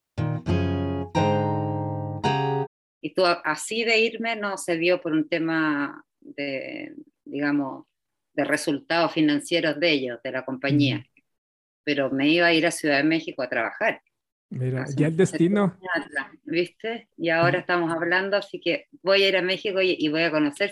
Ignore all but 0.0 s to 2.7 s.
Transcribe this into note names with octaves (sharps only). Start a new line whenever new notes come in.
A#2 D#3
F#2 C#3 F3 C#4 G#4
G#2 D3 D#4 C5 G5 A#5
C#3 G4 G#4 F#5 A#5